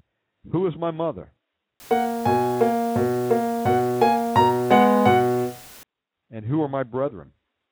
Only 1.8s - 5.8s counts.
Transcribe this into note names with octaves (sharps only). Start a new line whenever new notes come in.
A#3 F#5
B2 G#5
A#3
B2
A#3
B2 F#5
A#3 G#5
B2 A#5
G#3 B3 F#5
B2 F#5